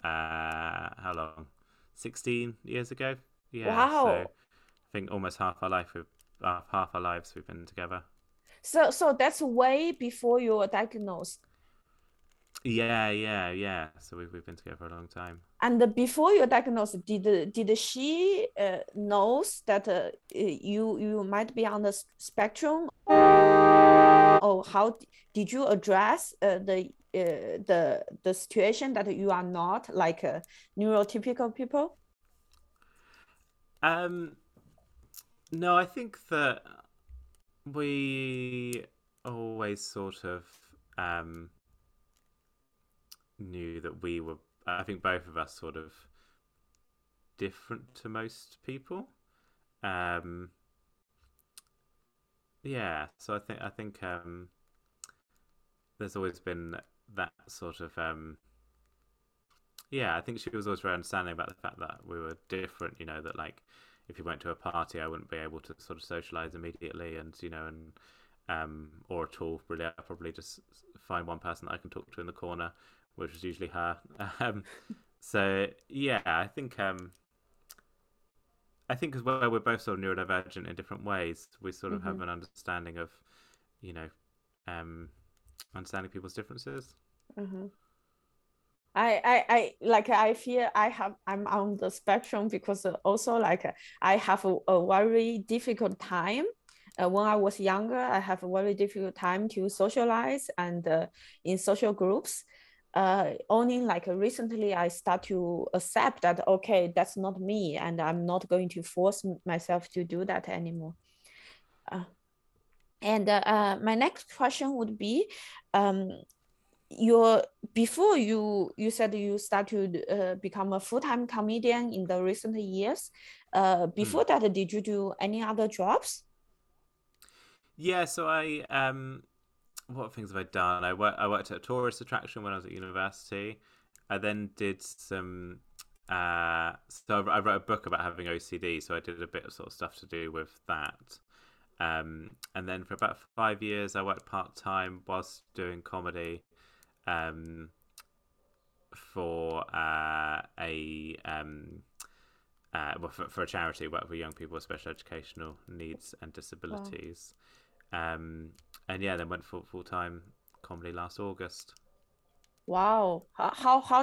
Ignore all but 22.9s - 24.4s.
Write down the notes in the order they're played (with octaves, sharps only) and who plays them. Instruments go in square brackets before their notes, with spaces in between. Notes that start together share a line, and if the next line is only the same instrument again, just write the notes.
[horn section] D#3 G#3 D#4 G4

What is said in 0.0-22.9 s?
uh, how long? 16 years ago. Yeah. Wow. So I think almost half our life, we've, uh, half our lives we've been together. So so that's way before you were diagnosed. Yeah, yeah, yeah. So we've we've been together for a long time. And before your diagnosis, did did she uh, knows that uh, you you might be on the spectrum,